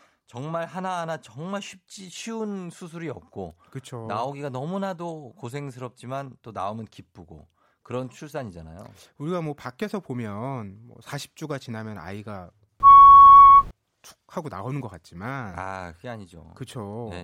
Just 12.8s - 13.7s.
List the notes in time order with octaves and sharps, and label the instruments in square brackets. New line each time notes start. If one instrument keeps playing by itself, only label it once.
[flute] C#6